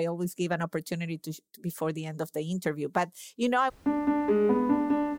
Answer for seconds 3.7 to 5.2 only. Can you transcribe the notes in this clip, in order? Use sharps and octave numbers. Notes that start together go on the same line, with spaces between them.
D4
D4
G#3
B3
D4
D4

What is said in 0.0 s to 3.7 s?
always give an opportunity to before the end of the interview but you know i